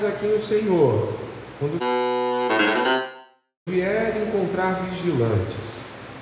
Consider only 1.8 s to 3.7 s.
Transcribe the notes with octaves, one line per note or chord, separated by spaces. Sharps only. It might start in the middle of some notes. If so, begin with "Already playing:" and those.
B2
A2
G#2
A2
B2
C3